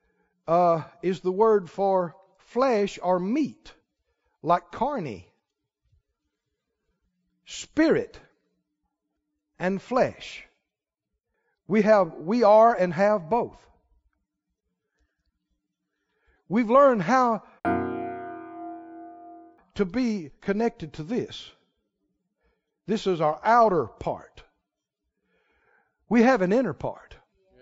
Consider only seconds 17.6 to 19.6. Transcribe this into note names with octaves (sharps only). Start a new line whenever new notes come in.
F#2 B2 E4 F5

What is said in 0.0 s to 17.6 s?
uh, is the word for flesh or meat, like carne. Spirit and flesh. We have, we are and have both. We've learned how